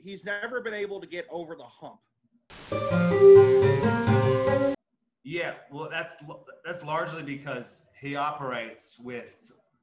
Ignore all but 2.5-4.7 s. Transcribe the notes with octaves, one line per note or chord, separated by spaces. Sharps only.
D5
F3
G4
C3
C#3
A#3
C3
C3
C#4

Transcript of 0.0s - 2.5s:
He's never been able to get over the hump.